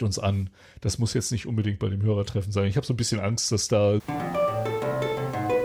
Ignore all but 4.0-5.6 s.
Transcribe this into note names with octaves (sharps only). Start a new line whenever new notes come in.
D3
F2
D5
A2
A4
C2
A4
C3
G#2
B4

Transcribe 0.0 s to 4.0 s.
uns an. Das muss jetzt nicht unbedingt bei dem Hörertreffen sein. Ich habe so ein bisschen Angst, dass da